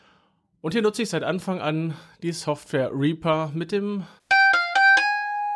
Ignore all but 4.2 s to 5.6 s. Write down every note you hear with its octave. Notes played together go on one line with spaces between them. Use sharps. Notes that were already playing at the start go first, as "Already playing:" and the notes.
G5
F5
G5
G#5